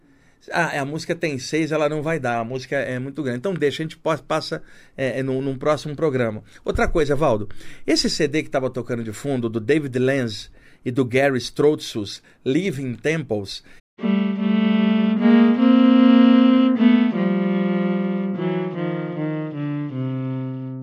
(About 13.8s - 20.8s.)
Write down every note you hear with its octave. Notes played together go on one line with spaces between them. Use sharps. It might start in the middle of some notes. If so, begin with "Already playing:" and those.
G3 A3
G3 A3
G#3 A#3
A#3 C4
A3 B3
F3 G3
E3 F#3
D#3 F3
D#3
D3
C3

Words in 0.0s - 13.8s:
Ah, a música tem seis, ela não vai dar, a música é muito grande. Então deixa, a gente passa é, num, num próximo programa. Outra coisa, Evaldo, esse CD que estava tocando de fundo, do David Lenz, e do Gary Stroutsus, Living Temples,